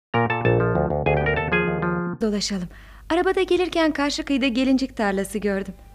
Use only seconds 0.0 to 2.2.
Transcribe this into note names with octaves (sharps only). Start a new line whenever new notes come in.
A#2 A#4 A#5
A#2 A4 A5
A#1 A4 A5
F3
D2
D2
D2 G#4 G#5
G4 G5
B3
A#4 A#5
D#2 A4 A5
F3 G#4 G#5
D#2
F3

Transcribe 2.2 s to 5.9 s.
dolaşalım. Arabada gelirken karşı kıyıda gelincik tarlası gördüm.